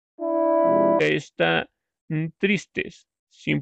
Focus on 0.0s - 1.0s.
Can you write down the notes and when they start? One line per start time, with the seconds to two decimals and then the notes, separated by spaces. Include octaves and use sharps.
0.20 D4 E4
0.62 C3 F3 G#3 C4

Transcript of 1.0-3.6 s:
están tristes, sin